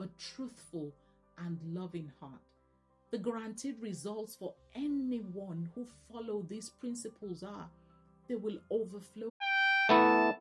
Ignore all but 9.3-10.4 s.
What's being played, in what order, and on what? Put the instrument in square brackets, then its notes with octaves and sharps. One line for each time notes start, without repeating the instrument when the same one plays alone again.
[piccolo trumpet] G5
[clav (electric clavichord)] A3 B3 E4 [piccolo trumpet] A5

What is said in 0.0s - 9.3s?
a truthful and loving heart. The guaranteed results for anyone who follow these principles are they will overflow